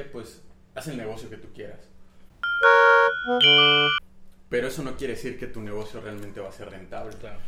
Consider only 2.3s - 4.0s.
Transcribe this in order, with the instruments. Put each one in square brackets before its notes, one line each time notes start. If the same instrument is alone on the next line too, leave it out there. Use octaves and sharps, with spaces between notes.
[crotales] F6
[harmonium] A#4 C#5 [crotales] F#6
[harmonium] B3
[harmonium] D3 [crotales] D7 F#7 G7
[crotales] D6